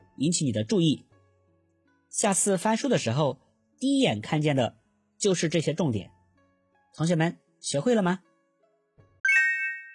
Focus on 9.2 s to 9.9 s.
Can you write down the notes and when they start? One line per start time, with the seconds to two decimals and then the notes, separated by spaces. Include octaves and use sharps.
9.25 G6
9.28 C#7
9.32 E7
9.36 A#6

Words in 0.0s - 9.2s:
引起你的注意。下次翻书的时候，第一眼看见的就是这些重点。同学们，学会了吗？